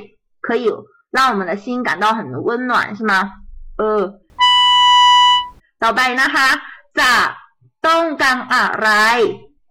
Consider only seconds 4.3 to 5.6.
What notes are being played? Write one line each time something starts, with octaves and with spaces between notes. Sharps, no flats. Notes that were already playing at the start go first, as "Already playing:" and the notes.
B5